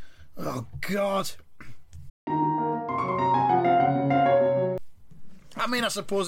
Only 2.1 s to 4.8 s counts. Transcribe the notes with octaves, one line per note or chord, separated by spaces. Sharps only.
D#3 A#5
D#3
A#3
A#3
C3 C6
C#6
F#3
C6
C3 A#5
C3 G#5
F3 F#5
C4 F5
C#3 F#5
C#3
C4 F5
C3 C#5
C3
F#3